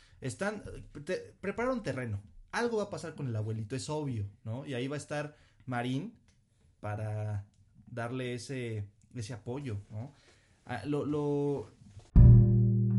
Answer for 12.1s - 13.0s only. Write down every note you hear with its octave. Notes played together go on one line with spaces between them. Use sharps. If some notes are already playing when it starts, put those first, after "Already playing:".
A#2 G3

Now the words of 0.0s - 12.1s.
están, te- prepararon terreno. Algo va a pasar con el abuelito, es obvio, ¿no? Y ahí va a estar Marín para darle ese, ese apoyo, ¿no? Ah, lo, lo,